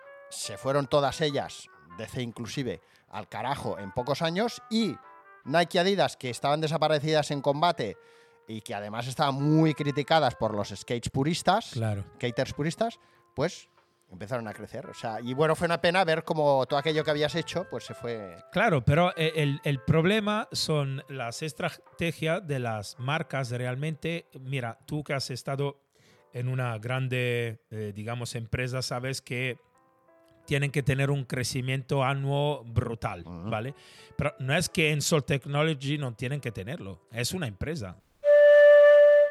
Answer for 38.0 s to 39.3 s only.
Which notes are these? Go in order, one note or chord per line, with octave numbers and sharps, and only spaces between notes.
D5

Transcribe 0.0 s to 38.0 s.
Se fueron todas ellas, DC inclusive, al carajo en pocos años y Nike y Adidas, que estaban desaparecidas en combate y que además estaban muy criticadas por los skates puristas, Claro. skaters puristas, pues empezaron a crecer. O sea, y bueno, fue una pena ver cómo todo aquello que habías hecho, pues se fue Claro, pero eh, el, el problema son las estrategias de las marcas realmente. Mira, tú que has estado en una grande, eh, digamos, empresa, sabes que tienen que tener un crecimiento anuo brutal, ¿vale? Pero no es que en Sol Technology no tienen que tenerlo, es una empresa.